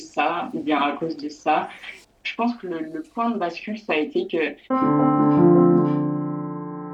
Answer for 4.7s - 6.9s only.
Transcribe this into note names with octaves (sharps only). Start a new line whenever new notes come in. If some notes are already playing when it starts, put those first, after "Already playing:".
Already playing: C4
D3
C4
D3
F3
C4
D3